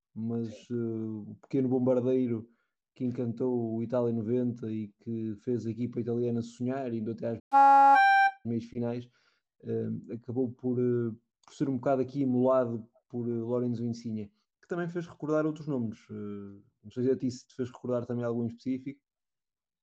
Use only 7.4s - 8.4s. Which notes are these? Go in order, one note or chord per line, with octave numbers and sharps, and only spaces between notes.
C#4
G5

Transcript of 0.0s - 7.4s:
mas uh, o pequeno bombardeiro que encantou o Itália 90 e que fez a equipa italiana sonhar, indo até às